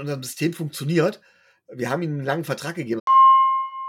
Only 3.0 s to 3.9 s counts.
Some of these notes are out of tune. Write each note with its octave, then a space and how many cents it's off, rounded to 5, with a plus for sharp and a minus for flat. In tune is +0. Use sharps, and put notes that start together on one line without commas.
C6 +30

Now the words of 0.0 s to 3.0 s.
unserem System funktioniert. Wir haben ihm einen langen Vertrag gegeben,